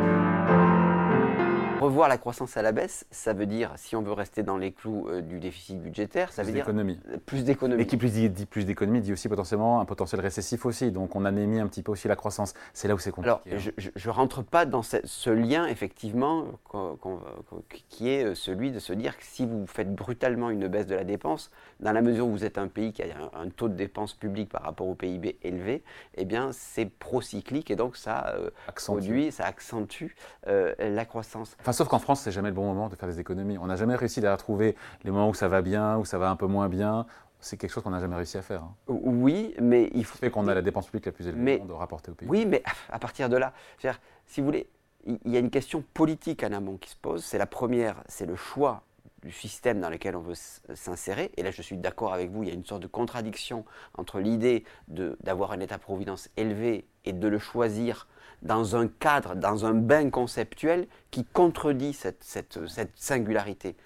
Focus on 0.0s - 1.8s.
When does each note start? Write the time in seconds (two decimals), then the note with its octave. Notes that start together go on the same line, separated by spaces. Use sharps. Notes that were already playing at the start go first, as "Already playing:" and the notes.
Already playing: A1 G2 F3 A3 D5
0.47 F1 F2 F3 A3 C5
1.08 C2 C3 A3
1.39 F4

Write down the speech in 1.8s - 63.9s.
Revoir la croissance à la baisse, ça veut dire, si on veut rester dans les clous euh, du déficit budgétaire, ça veut dire plus d'économie. Et qui plus dit, plus d'économie dit aussi potentiellement un potentiel récessif aussi, donc on anémie un petit peu aussi la croissance. C'est là où c'est compliqué. Alors, hein. je ne rentre pas dans ce, lien, effectivement, qui est euh, celui de se dire que si vous faites brutalement une baisse de la dépense, dans la mesure où vous êtes un pays qui a un, un taux de dépense publique par rapport au PIB élevé, eh bien c'est procyclique et donc ça euh, accentue. ça accentue euh, la croissance. Enfin, sauf qu'en France, c'est jamais le bon moment de faire des économies. On n'a jamais réussi à trouver les moments où ça va bien, où ça va un peu moins bien. C'est quelque chose qu'on n'a jamais réussi à faire. Hein. Oui, mais il faut. fait qu'on a la dépense publique la plus élevée de rapporter au pays. Oui, mais à partir de là, si vous voulez, il y a une question politique en amont qui se pose. C'est la première, c'est le choix du système dans lequel on veut s'insérer. Et là, je suis d'accord avec vous, il y a une sorte de contradiction entre l'idée d'avoir un État-providence élevé et de le choisir dans un cadre, dans un bain conceptuel qui contredit cette, cette, cette singularité.